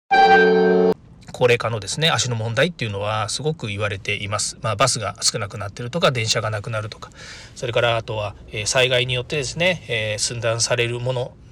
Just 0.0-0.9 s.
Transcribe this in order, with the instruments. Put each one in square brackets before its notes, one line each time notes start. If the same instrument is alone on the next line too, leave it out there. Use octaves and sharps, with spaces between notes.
[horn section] F#2 F#3 A3 G5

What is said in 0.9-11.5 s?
高齢化のですね足の問題っていうのはすごく言われています。まあ、バスが少なくなってるとか電車がなくなるとかそれからあとは、えー、災害によってですね、えー、寸断されるもの